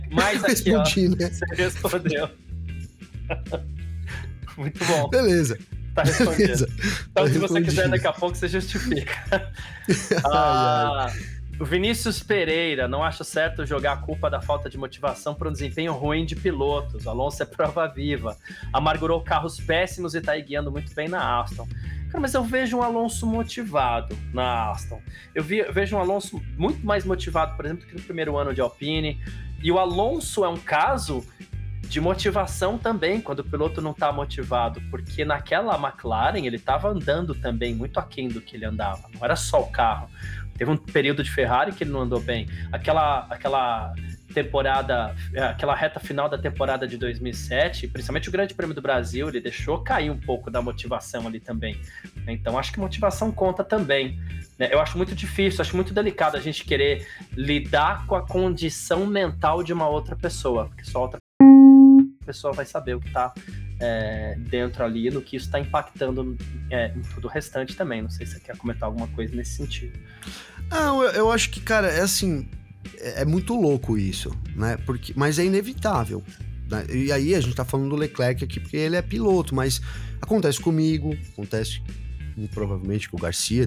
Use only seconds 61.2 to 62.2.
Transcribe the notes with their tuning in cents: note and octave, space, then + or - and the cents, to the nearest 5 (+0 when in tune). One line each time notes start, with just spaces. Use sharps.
C#4 -45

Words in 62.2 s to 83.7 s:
pessoa vai saber o que está é, dentro ali, no que isso está impactando é, em tudo o restante também. Não sei se você quer comentar alguma coisa nesse sentido. Não, eu, eu acho que, cara, é assim é, é muito louco isso, né? Porque, mas é inevitável. Né? E aí a gente tá falando do Leclerc aqui porque ele é piloto, mas acontece comigo, acontece provavelmente com o Garcia